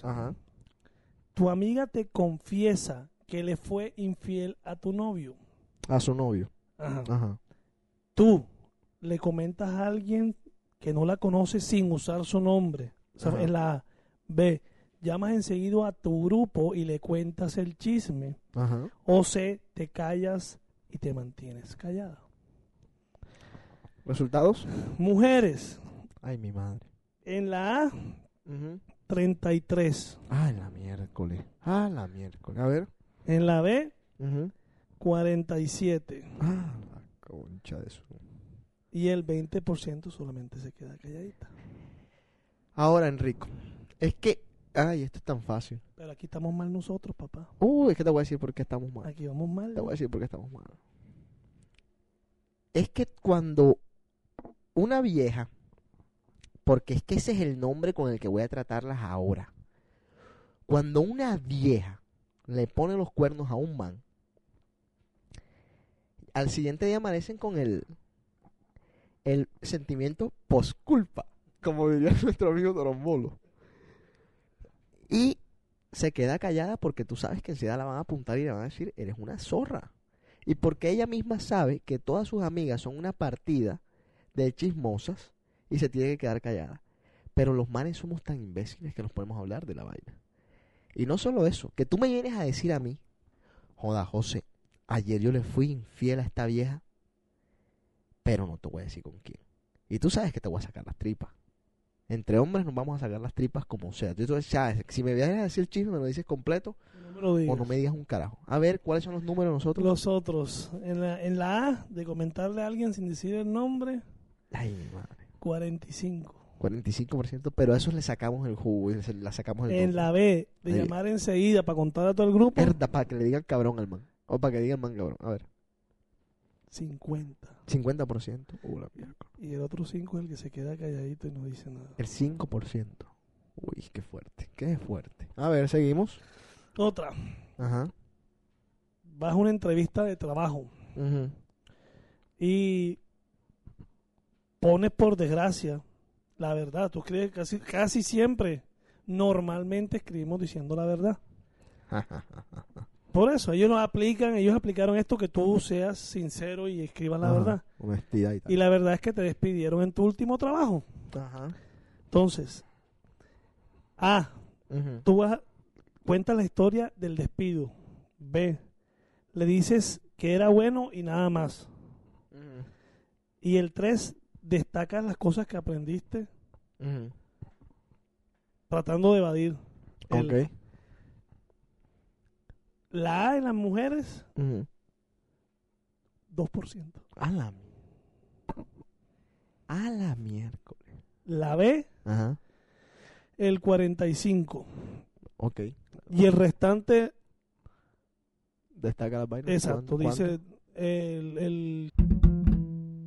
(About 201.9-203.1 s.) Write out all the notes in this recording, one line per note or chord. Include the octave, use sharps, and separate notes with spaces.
F3
F#3
F3
F3
E3